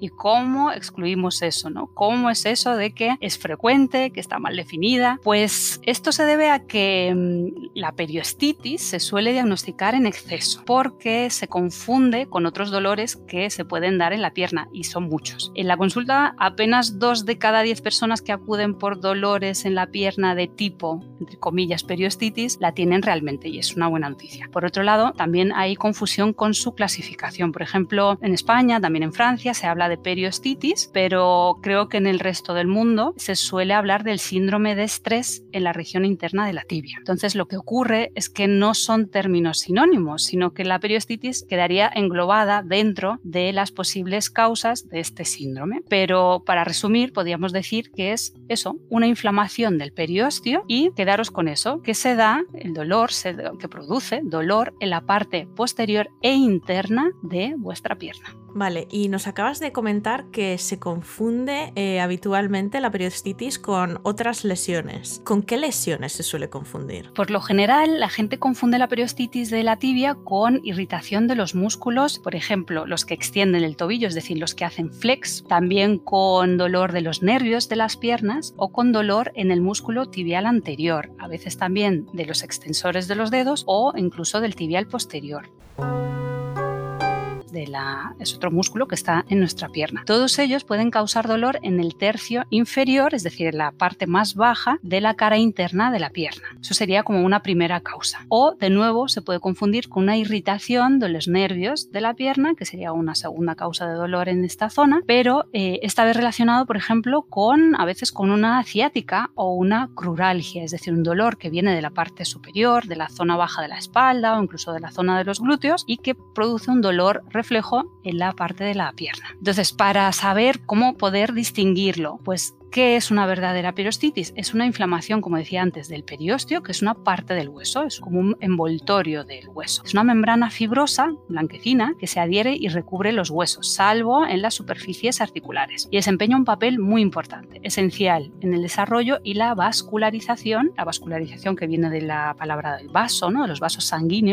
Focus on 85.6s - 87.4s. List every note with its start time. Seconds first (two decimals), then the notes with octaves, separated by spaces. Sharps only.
85.78 C#3 B3 B4 A#5
86.56 G4 C#5
87.00 G#4 G5